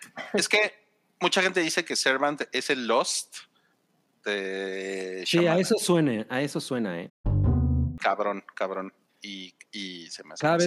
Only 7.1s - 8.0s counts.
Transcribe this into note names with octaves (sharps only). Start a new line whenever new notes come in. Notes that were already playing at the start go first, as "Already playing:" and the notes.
G1
D#2 C3 B3